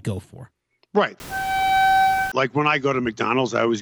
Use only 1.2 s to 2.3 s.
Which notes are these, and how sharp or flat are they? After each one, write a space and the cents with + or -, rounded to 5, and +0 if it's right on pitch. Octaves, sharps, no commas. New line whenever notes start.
G5 -35